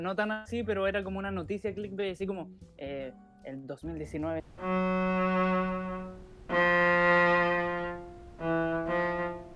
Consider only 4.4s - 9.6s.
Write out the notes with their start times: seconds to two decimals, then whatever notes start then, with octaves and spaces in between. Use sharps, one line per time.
4.61 F#3
6.50 F3
8.40 E3
8.87 F3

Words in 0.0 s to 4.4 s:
no tan así, pero era como una noticia clickbait, así como eh, el 2019